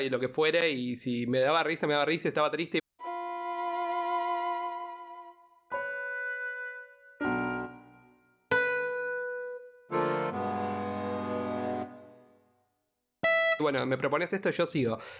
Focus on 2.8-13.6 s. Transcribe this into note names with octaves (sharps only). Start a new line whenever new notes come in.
F4 B5
B4 C#5 B5
B1 D4 A#4
B4
D3 F3 A3 A#3 F4 A4
G2 B2 G#3 B3
E5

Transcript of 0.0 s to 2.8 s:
y lo que fuere, y si me daba risa, me daba risa, estaba triste y